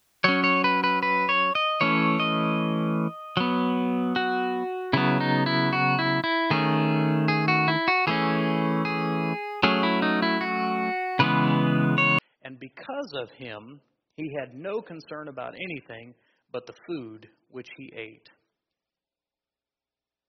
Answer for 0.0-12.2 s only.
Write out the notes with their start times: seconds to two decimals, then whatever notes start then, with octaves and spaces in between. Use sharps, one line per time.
0.24 F#3 C#4 C#5
0.44 C#5
0.64 B4
0.84 B4
1.03 B4
1.29 C#5
1.55 D#5
1.81 E3 A3 C#4 C#5
2.20 D#5
3.37 F#3 B3
4.16 F#4
4.93 C#3 F#3 B3 E4
5.21 D#4
5.46 E4
5.73 F#4
5.99 E4
6.24 E4
6.50 D#3 A3 C#4 G#4
7.28 G#4
7.48 F#4
7.68 E4
7.88 F#4
8.07 E3 A3 C#4 G#4
8.85 G#4
9.63 F#3 A3 C#4 G#4
9.83 E4
10.02 D#4
10.22 E4
10.41 F#4
11.19 C#3 E3 G#3 B3 B4
11.98 C#5